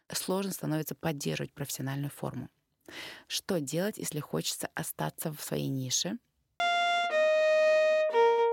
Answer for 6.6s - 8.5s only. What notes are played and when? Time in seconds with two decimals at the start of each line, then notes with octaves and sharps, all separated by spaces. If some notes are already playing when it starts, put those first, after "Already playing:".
Already playing: F5
7.11 D#5
8.11 A#4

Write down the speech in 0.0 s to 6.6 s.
Сложно становится поддерживать профессиональную форму. Что делать, если хочется остаться в своей нише?